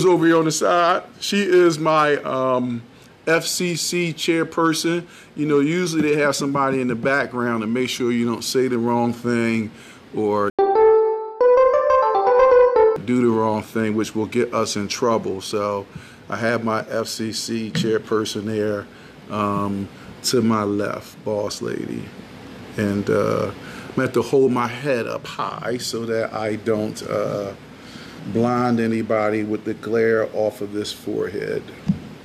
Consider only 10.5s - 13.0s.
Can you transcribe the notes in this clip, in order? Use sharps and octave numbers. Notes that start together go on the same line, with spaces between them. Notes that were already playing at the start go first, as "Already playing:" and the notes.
G4
A4
B4
C5
D5
C5
A4
G4
B4
C5
B4
A4